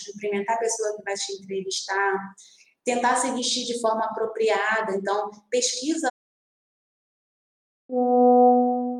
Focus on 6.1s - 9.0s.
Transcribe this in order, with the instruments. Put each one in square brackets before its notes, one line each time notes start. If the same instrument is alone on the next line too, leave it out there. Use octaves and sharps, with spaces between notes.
[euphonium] B3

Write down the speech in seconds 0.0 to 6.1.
cumprimentar a pessoa que vai te entrevistar, tentar se vestir de forma apropriada. Então, pesquisa